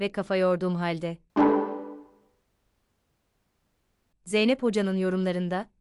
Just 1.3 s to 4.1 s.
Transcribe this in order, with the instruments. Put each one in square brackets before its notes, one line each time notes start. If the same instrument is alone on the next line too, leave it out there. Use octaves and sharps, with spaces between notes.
[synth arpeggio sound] G#3 D4 G4 A4 B4